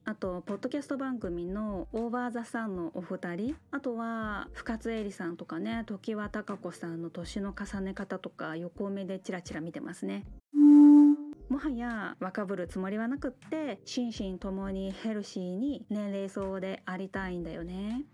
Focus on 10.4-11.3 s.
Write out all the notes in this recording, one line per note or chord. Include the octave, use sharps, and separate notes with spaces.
D4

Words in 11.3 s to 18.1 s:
もはや若ぶるつもりはなくって心身ともにヘルシーに年齢層でありたいんだよね。